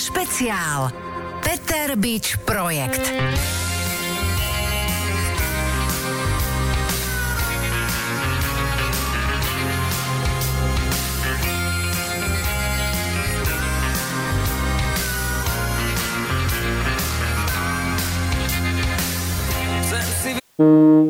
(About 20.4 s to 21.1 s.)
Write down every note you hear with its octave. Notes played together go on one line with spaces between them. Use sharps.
D#3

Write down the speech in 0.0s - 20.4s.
špeciál. Peter Beach Projekt. Si